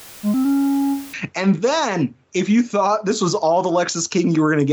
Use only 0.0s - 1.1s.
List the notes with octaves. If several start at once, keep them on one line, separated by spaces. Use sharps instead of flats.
G#3
C4
C#4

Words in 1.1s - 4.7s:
And then if you thought this was all the Lexis King you were going to